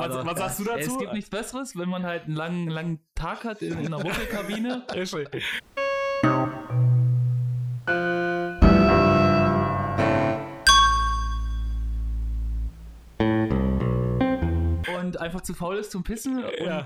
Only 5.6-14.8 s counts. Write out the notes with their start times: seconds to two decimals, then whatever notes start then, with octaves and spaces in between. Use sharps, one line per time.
5.77 C#5
6.23 C3 D#4 C#5
6.70 B2
7.88 F3 F#6
8.62 A1 E2 E3 F3 G3 E5
8.88 F#1 G2
9.98 A2 C#3 C4 D4
10.67 A1 C#6 G6
13.20 A2
13.51 C2
13.80 B1
14.21 C4
14.42 E2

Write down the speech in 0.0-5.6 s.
Was- was sagst du dazu? Es gibt nichts Besseres, wenn man halt einen langen, langen Tag hat in, in einer Richtig.